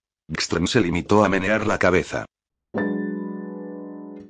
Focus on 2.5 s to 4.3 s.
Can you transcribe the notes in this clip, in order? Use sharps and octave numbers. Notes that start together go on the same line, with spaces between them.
F#3 G#3 D4 B4 A6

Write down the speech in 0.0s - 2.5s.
Ekstrem se limitó a menear la cabeza.